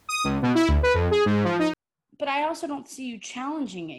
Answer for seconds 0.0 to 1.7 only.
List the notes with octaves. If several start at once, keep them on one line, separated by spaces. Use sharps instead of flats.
D#6
C#2
B2
E4
D2
B4
F2
G#4
G#2
F3
D#4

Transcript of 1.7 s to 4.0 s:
But I also don't see you challenging it.